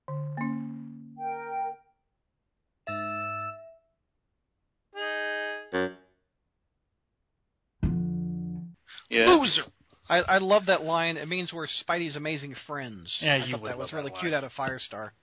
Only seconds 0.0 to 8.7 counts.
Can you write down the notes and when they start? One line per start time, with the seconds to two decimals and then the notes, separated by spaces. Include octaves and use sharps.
0.08 D3
0.37 A#3 C#4
1.18 A#4 G5
2.87 G#2 E5 E6 A6
4.96 D#4 G#4
5.73 F#2
7.83 F2 D3